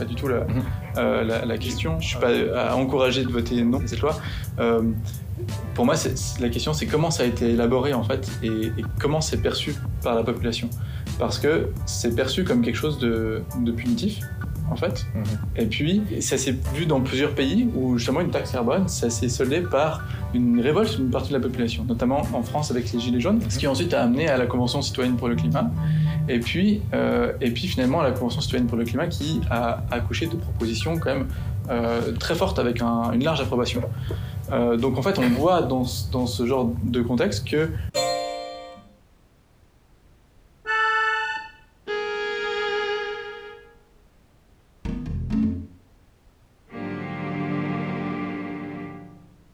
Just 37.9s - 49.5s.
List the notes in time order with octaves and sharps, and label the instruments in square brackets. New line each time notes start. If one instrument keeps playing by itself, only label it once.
[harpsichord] D4 A#4 C5 F5 C6
[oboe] A4 [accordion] A5 F#6
[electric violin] G#4 A#4
[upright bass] D#3 B3
E1
A3 C#4
F2
[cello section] G#2 D3 F3 F#3 A#3 G4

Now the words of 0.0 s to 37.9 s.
du tout la, mhm. euh, la, question. Je suis pas à encourager de voter non cette loi. Euh, pour moi, la question, c'est comment ça a été élaboré en fait et, et comment c'est perçu par la population. Parce que c'est perçu comme quelque chose de, de punitif en fait. Mhm. Et puis, ça s'est vu dans plusieurs pays où justement une taxe carbone, ça s'est soldé par une révolte d'une partie de la population, notamment en France avec les Gilets jaunes, ce qui ensuite a amené à la Convention citoyenne pour le climat, et puis, euh, et puis finalement à la Convention citoyenne pour le climat qui a accouché de propositions quand même euh, très fortes avec une large approbation. Euh, donc en fait, on voit dans, dans ce genre de contexte que